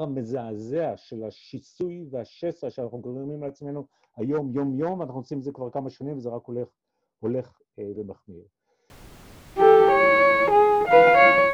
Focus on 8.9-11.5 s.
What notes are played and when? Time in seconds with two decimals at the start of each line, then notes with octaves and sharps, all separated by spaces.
9.57 G4 A4
9.92 C#5
10.51 G#4
10.89 B4 F5
11.18 C#5